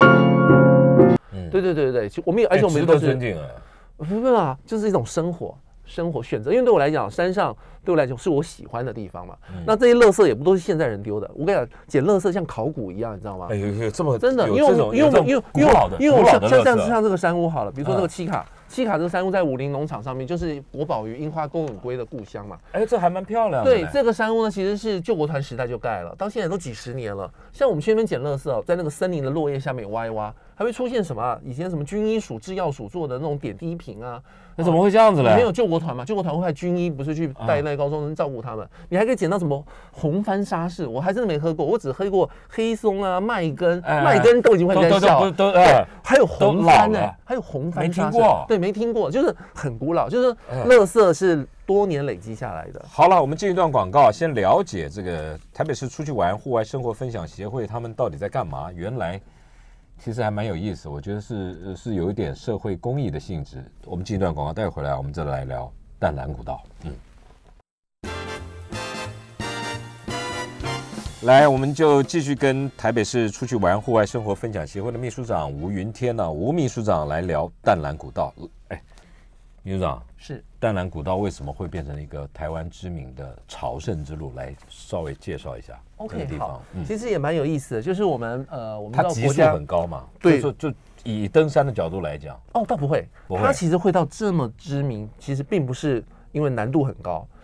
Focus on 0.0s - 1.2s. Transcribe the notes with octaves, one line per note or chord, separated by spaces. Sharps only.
C#3 F3 A3 C4 C#6 F6
C#3 F3 A3 C4
A#2 F3 C4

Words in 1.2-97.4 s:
嗯，对对对对对，我们也而且我们都是尊敬哎，不是啊，就是一种生活。生活选择，因为对我来讲，山上对我来讲是我喜欢的地方嘛。那这些垃圾也不都是现在人丢的。我跟你讲，捡垃圾像考古一样，你知道吗？哎呦，这么真的，因为因为因为因为因为因为像像像这个山屋好了，比如说这个七卡。西卡这个山屋在武林农场上面，就是国宝鱼樱花公永龟的故乡嘛。哎，这还蛮漂亮的。对，这个山屋呢，其实是救国团时代就盖了，到现在都几十年了。像我们去那边捡垃圾，在那个森林的落叶下面挖一挖，还会出现什么？以前什么军医署、制药署做的那种点滴瓶啊？那怎么会这样子呢？没有救国团嘛？救国团会派军医不是去带那高中生照顾他们？你还可以捡到什么红番沙士？我还真的没喝过，我只喝过黑松啊、麦根，麦根都已经快在笑。都对，还有红番呢，还有红番沙士。对，没听过，就是。很古老，就是乐色是多年累积下来的。好了，我们进一段广告，先了解这个台北市出去玩户外生活分享协会他们到底在干嘛。原来其实还蛮有意思，我觉得是是有一点社会公益的性质。我们进一段广告，待会回来我们再来聊淡蓝古道。嗯，来，我们就继续跟台北市出去玩户外生活分享协会的秘书长吴云天呢，吴秘书长来聊淡蓝古道。哎。秘书长是淡蓝古道为什么会变成一个台湾知名的朝圣之路？来稍微介绍一下。OK，好，其实也蛮有意思的，就是我们呃，我们它级数很高嘛，对，就就 以登山的角度来讲，哦，倒不会，它其实会到这么知名，其实并不是因为难度很高，